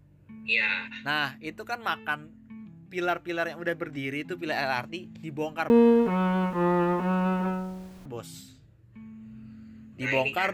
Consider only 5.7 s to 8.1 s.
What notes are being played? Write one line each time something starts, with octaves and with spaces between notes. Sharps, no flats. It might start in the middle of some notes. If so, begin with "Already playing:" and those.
Already playing: A#3
F#3
F3
F#3